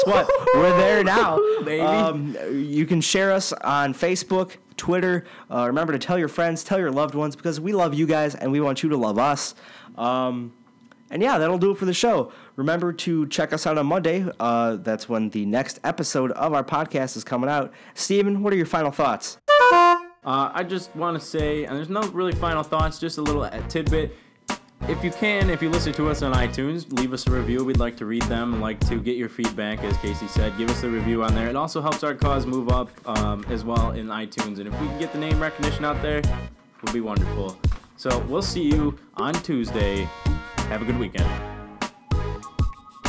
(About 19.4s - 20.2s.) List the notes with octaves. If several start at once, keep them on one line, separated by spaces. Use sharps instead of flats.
D5
B4
F4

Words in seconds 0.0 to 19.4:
what? We're there now. Baby. Um, you can share us on Facebook, Twitter. Uh, remember to tell your friends, tell your loved ones because we love you guys and we want you to love us. Um, and yeah, that'll do it for the show. Remember to check us out on Monday. Uh, that's when the next episode of our podcast is coming out. Stephen, what are your final thoughts?